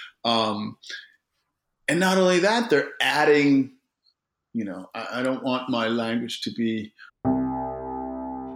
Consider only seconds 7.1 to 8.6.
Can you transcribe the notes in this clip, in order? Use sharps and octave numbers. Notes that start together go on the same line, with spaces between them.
C2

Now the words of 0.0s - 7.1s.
Um, and not only that, they're adding. You know, I, I don't want my language to be